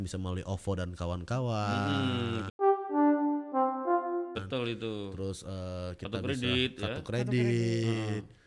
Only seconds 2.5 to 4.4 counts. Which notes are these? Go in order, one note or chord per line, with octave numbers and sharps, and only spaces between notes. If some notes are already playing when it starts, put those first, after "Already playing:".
G4
D4
C4
F4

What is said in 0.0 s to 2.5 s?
bisa melalui OVO dan kawan-kawan. Hmm,